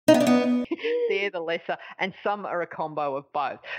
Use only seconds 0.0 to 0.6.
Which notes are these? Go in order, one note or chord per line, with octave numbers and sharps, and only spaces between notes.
D#4
B3
D4
B3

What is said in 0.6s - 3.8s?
they're the lesser, and some are a combo of both.